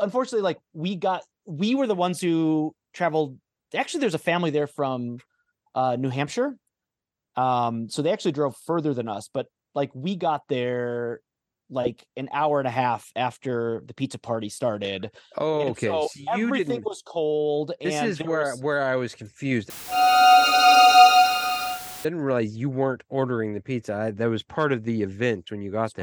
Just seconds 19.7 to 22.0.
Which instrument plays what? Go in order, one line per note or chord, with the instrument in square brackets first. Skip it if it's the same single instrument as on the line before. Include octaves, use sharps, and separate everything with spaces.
[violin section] F#5 D#6 F6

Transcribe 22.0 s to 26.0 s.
I didn't realize you weren't ordering the pizza. I, that was part of the event when you got there.